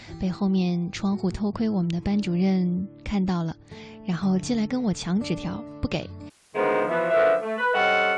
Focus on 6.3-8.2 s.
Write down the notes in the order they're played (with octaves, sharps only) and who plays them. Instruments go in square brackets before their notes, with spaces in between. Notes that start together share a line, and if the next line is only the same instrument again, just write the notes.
[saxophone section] D2 D#3 F3 G#3 B3 C5
B2 E3 F3
F#2 D3 F3 D4 B4 E5
A3
B4
G3 C4 C#4 A4 D#5 F#5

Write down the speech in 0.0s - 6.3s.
被后面窗户偷窥我们的班主任看到了，然后进来跟我抢纸条，不给，